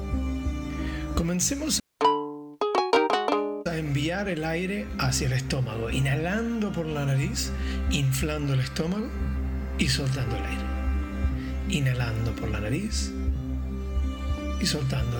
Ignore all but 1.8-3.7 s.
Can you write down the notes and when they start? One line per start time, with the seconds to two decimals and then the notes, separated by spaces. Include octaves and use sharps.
2.01 D3 B5
2.61 G#4
2.75 F#4 G#5
2.93 D#4 G4 A#4
3.10 G#3 F#4
3.28 G#3 D4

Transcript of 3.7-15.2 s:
a enviar el aire hacia el estómago, inhalando por la nariz, inflando el estómago y soltando el aire. Inhalando por la nariz y soltando